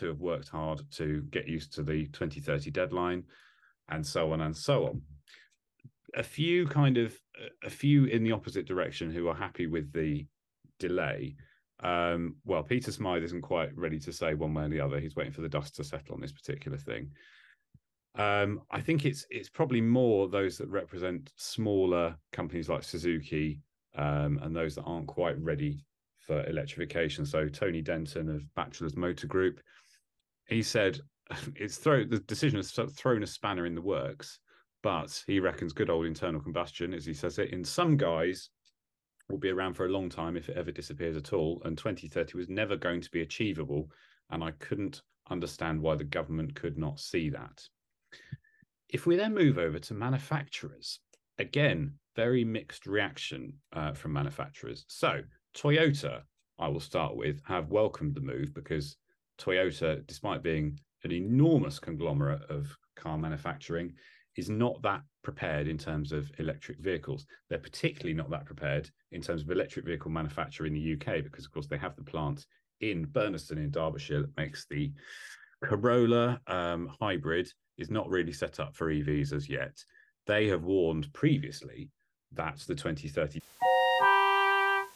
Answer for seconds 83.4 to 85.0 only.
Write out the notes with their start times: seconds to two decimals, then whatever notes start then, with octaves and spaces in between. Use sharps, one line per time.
83.62 C5 F#5 A#5
84.00 G4 A#5 B5 G6